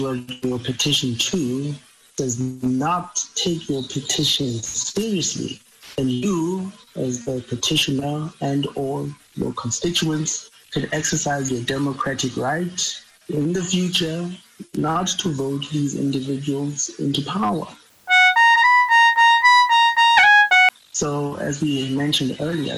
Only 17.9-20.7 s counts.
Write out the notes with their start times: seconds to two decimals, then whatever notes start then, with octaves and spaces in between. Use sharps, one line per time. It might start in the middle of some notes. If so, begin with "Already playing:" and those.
18.10 F#5
18.36 A#5
18.56 A#5
18.64 B5
18.90 A#5
19.17 A#5
19.44 B5
19.70 A#5
19.97 A#5
20.18 F#5
20.23 G#5
20.51 F#5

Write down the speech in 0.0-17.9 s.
you are your petition to, does not take your petition seriously, and you, as the petitioner and or your constituents, can exercise your democratic right in the future not to vote these individuals into power.